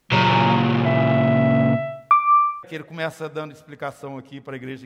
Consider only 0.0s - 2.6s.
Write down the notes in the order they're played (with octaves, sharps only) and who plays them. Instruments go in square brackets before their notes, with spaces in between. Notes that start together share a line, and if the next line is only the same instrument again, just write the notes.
[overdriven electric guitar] A#2 C#3 [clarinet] F#3
[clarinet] E5
[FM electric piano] D6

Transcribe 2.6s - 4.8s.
que ele começa dando explicação aqui para a igreja